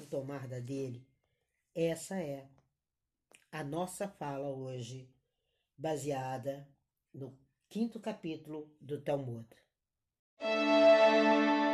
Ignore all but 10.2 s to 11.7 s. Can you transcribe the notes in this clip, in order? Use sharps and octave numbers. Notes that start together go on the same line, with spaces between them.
A3 D4 A4 E5